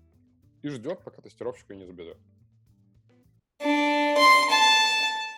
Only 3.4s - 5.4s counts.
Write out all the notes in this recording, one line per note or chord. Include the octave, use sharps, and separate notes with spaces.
D4
C6
A5